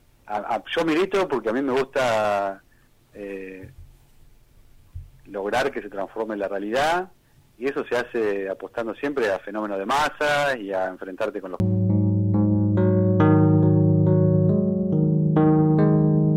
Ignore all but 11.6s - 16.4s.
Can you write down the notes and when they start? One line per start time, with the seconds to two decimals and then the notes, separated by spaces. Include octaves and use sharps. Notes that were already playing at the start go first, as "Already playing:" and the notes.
Already playing: G#2 F#3
11.90 G#2
12.34 G#2
12.77 F#3
13.20 D#3
13.63 F#3
14.06 F#3
14.49 G#3
14.93 D#3
15.36 D#3
15.78 G#3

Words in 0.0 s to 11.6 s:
a- a- yo milito porque a mí me gusta eh, lograr que se transforme la realidad y eso se hace apostando siempre a fenómenos de masa y a enfrentarte con los